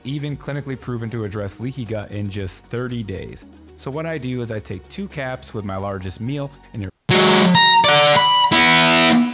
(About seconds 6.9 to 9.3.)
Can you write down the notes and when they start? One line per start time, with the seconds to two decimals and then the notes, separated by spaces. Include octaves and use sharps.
7.10 F#3 G#3
7.55 A#5
7.84 D5 F#5
8.16 B5
8.52 B3 E4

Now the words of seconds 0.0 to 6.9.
even clinically proven to address leaky gut in just 30 days. So, what I do is I take two caps with my largest meal, and it